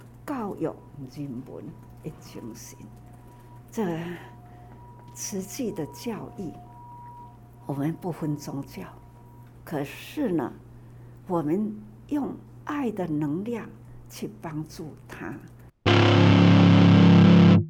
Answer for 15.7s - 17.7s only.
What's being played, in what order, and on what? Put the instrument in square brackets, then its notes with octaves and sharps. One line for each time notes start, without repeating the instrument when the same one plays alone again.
[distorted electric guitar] G#2 F3